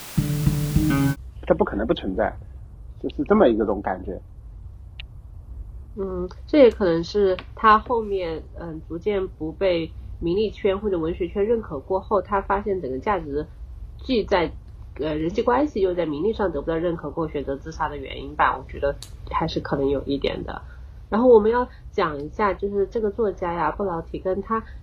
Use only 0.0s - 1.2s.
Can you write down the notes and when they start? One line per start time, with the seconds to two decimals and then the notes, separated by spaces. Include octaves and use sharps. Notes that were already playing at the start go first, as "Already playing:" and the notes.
0.17 D3
0.46 D3
0.75 D#3
0.90 C#3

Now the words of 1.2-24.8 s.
他不可能不存在，就是这么一个种感觉。嗯，这也可能是他后面嗯逐渐不被名利圈或者文学圈认可过后，他发现整个价值既在呃人际关系又在名利上得不到认可过，选择自杀的原因吧。我觉得还是可能有一点的。然后我们要讲一下，就是这个作家呀，布劳提根，他